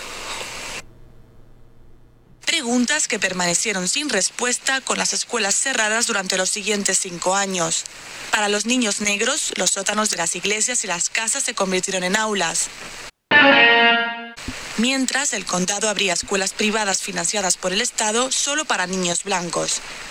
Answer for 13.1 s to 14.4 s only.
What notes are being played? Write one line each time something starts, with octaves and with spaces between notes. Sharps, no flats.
D4
C#4
A#3